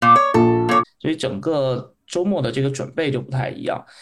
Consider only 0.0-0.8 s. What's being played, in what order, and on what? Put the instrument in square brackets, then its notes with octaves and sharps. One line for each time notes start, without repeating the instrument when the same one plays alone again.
[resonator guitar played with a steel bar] A#2
C#5
[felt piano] A#1 [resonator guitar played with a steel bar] A4
[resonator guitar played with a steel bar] A#2 C#5